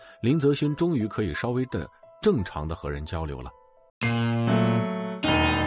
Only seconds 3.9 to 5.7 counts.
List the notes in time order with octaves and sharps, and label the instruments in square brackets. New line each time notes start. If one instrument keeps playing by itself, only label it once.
[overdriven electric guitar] A#2 [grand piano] C7
[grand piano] F#3 A3
[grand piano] E1 D#2 [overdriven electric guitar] D#4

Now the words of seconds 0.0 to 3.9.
林泽勋终于可以稍微的正常的和人交流了，